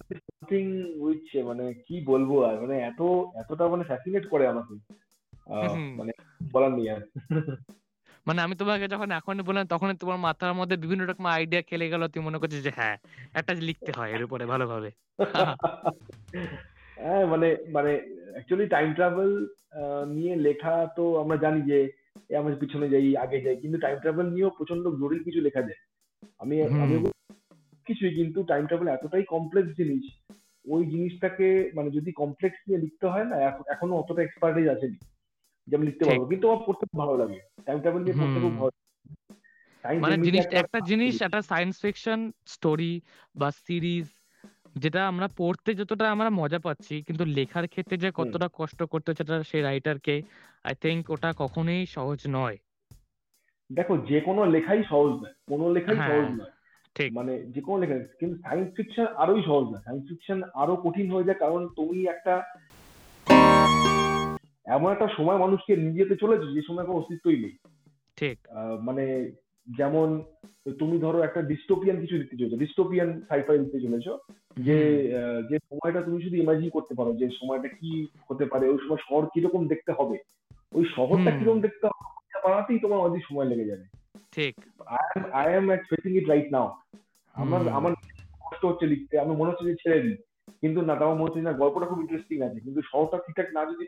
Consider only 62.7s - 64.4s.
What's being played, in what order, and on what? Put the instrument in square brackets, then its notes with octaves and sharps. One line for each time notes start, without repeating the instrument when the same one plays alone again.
[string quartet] D#2 C#6 [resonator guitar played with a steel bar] G3 C4 D#4
[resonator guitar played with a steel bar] G4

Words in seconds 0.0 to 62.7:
something which মানে কি বলব আর মানে এত এতটা মানে ফ্যাসিনেট করে আমাকে। মানে বলার নেই আর। মানে আমি তোমাকে যখন এখন বললাম তখন তোমার মাথার মধ্যে বিভিন্ন রকম আইডিয়া খেলে গেল তুমি মনে করছ যে হ্যাঁ একটা লিখতে হয় এর উপরে ভালোভাবে। হ্যাঁ মানে মানে অ্যাকচুয়ালি টাইম ট্রাভেল নিয়ে লেখা তো আমরা জানি যে আমার পিছনে যাই আগে যাই কিন্তু টাইম ট্রাভেল নিয়েও প্রচণ্ড জরুরি কিছু লেখা যায়। আমি আমি কিছুই কিন্তু টাইম ট্রাভেল এতটাই কমপ্লেক্স জিনিস ওই জিনিসটাকে মানে যদি কমপ্লেক্স নিয়ে লিখতে হয় না এখনও অতটা এক্সপার্টেজ আসেনি যে আমি লিখতে পারব। কিন্তু আমার পড়তে ভালো লাগে। টাইম ট্রাভেল নিয়ে পড়তে খুব ভালো মানে জিনিস একটা জিনিস একটা সায়েন্স ফিকশন স্টোরি বা সিরিজ যেটা আমরা পড়তে যতটা আমরা মজা পাচ্ছি কিন্তু লেখার ক্ষেত্রে যে কতটা কষ্ট করতে হচ্ছে সেই রাইটারকে আই থিঙ্ক ওটা কখনোই সহজ নয়। দেখো যে কোনো লেখাই সহজ নয় কোনো লেখাই হ্যাঁ, সহজ নয়। ঠিক। মানে যে কোনো লেখা কিন্তু সায়েন্স ফিকশন আরোই সহজ নয়। সায়েন্স ফিকশন আরও কঠিন হয়ে যায় কারণ তুমি একটা